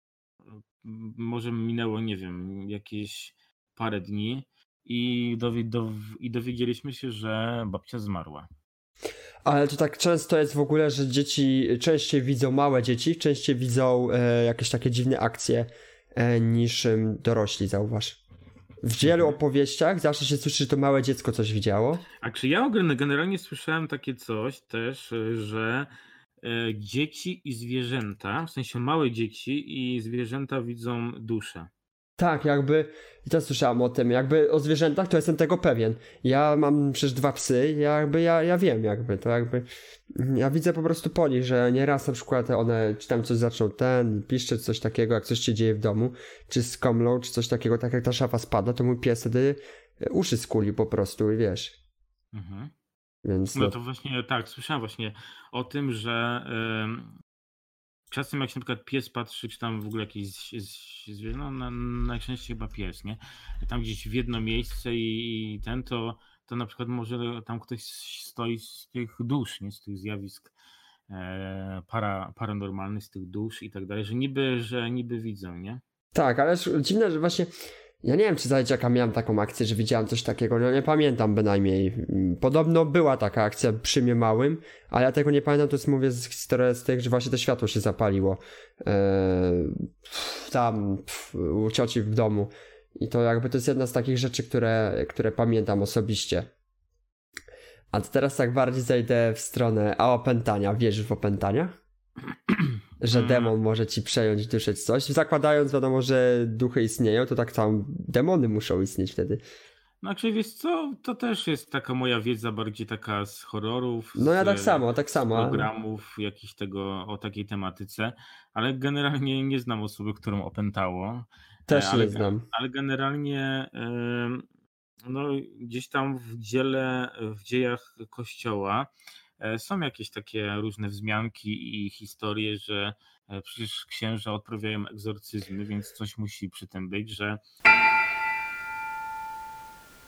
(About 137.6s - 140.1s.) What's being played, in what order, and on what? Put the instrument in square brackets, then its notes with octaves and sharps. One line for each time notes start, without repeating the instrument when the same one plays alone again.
[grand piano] A5 F6 B6 D7 E7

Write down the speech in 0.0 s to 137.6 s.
może minęło, nie wiem, jakieś parę dni i, dowi do, i dowiedzieliśmy się, że babcia zmarła. Ale to tak często jest w ogóle, że dzieci częściej widzą małe dzieci, częściej widzą e, jakieś takie dziwne akcje e, niż e, dorośli, zauważ. W wielu mhm. opowieściach zawsze się słyszy, że to małe dziecko coś widziało. A czy ja generalnie słyszałem takie coś też, że E, dzieci i zwierzęta, w sensie małe dzieci i zwierzęta widzą duszę. Tak, jakby, i też słyszałem o tym, jakby o zwierzętach to jestem tego pewien. Ja mam przecież dwa psy, jakby ja, ja wiem jakby, to jakby, ja widzę po prostu po nich, że nieraz na przykład one, czy tam coś zaczną ten, piszczeć coś takiego, jak coś się dzieje w domu, czy skomlą, czy coś takiego, tak jak ta szafa spada, to mój pies wtedy uszy skuli po prostu i wiesz. Mhm. Więc no to właśnie tak, słyszałem właśnie o tym, że czasem jak się na przykład pies patrzy, czy tam w ogóle jakieś zwierzę, no na, najczęściej chyba pies, nie? Tam gdzieś w jedno miejsce i, i ten, to, to na przykład może tam ktoś stoi z tych dusz, nie? Z tych zjawisk e, para, paranormalnych, z tych dusz i tak dalej, że niby, że niby widzą, nie? Tak, ale dziwne, że właśnie ja nie wiem, czy za dzieciaka miałem taką akcję, że widziałem coś takiego, no nie pamiętam bynajmniej. Podobno była taka akcja przy mnie małym, ale ja tego nie pamiętam, to jest mówię z historii z tych, że właśnie to światło się zapaliło eee, tam pff, u cioci w domu. I to jakby to jest jedna z takich rzeczy, które, które pamiętam osobiście. A teraz tak bardziej zejdę w stronę a opętania. Wierzysz w opętania? że mm. demon może ci przejąć duszę coś. Zakładając, wiadomo, że duchy istnieją, to tak tam demony muszą istnieć wtedy. Znaczy, wiesz co, to też jest taka moja wiedza bardziej taka z horrorów. No ja tak samo, tak samo. programów jakichś tego, o takiej tematyce, ale generalnie nie znam osoby, którą opętało. Też ale, nie znam. Ale generalnie no, gdzieś tam w dziele, w dziejach kościoła E, są jakieś takie różne wzmianki i historie, że e, przecież księża odprawiają egzorcyzmy, więc coś musi przy tym być, że